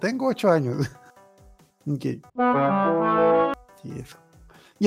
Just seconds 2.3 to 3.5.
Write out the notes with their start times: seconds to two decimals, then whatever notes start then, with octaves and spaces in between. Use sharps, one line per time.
2.38 B3
2.54 C#3
2.69 G3
2.85 E3
3.00 A3
3.16 E3
3.32 C#4